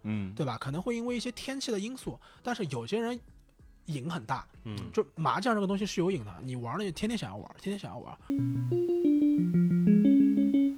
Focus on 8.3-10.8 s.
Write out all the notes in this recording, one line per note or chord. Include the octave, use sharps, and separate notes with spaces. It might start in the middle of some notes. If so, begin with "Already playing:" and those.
Already playing: C#4
B2
B2
F4
F4
D4
D4
F3
F3
F3
G#3
C#4
G#3
C#4
C#4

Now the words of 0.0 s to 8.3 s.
嗯，对吧？可能会因为一些天气的因素，但是有些人瘾很大，嗯，就麻将这个东西是有瘾的，你玩了就天天想要玩，天天想要玩。